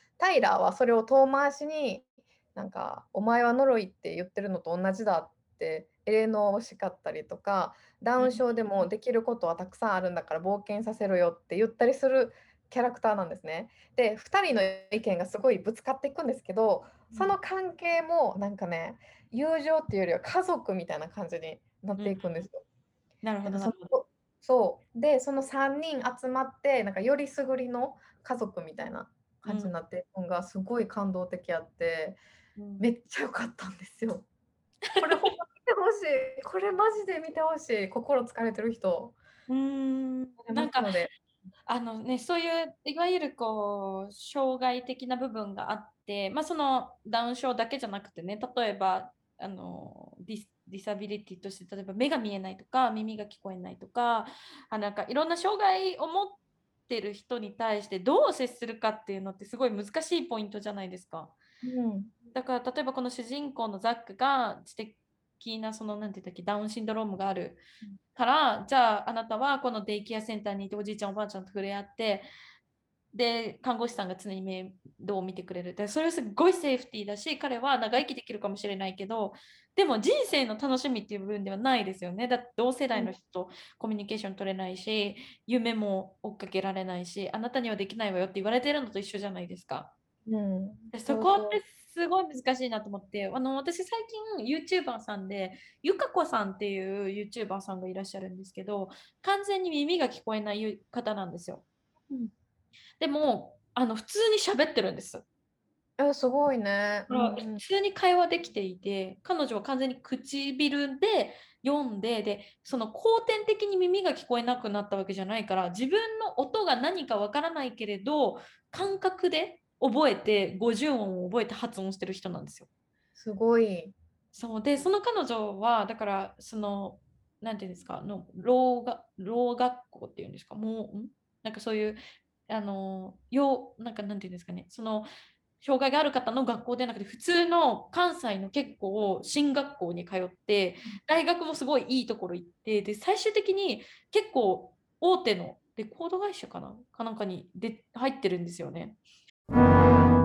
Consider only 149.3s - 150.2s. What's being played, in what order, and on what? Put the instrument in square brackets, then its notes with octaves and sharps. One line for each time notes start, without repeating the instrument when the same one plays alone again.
[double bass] F#1 E3 [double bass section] D#3 B3